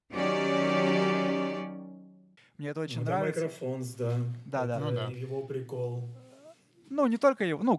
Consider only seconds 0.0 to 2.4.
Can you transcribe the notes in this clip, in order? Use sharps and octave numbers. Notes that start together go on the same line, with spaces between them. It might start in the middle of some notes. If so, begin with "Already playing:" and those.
D#3 F#3 C#4 G4 D5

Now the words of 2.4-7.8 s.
Мне это очень ну, нравится. Микрофон, да. Да, да. Ну, да. Его прикол. Ну, не только его, ну,